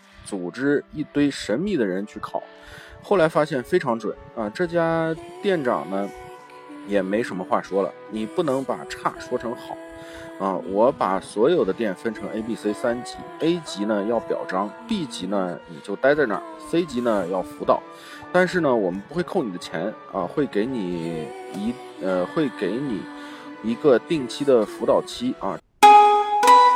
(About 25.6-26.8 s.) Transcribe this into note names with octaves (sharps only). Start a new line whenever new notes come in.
G#4
B4 B5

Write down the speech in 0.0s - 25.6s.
组织一堆神秘的人去考，后来发现非常准啊！这家店长呢也没什么话说了，你不能把差说成好啊！我把所有的店分成 A、B、C 三级，A 级呢要表彰，B 级呢你就待在那儿，C 级呢要辅导。但是呢，我们不会扣你的钱啊，会给你一呃，会给你一个定期的辅导期啊。